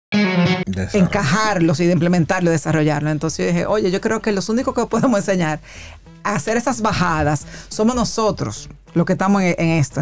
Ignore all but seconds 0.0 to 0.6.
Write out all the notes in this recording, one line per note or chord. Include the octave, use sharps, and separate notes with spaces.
G#3
F#3
F3
F#3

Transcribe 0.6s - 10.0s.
encajarlos y de implementarlo desarrollarlo. Entonces yo dije, oye, yo creo que los únicos que podemos enseñar a hacer esas bajadas somos nosotros los que estamos en esto.